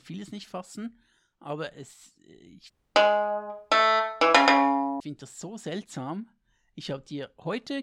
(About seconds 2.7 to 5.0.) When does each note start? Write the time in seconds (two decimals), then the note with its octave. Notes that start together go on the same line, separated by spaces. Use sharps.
2.96 G#3
3.72 A3
4.21 E3
4.34 C#3
4.48 C#3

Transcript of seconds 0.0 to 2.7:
vieles nicht fassen. Aber es, ich